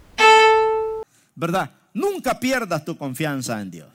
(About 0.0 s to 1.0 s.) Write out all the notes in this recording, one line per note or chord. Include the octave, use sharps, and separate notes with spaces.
A4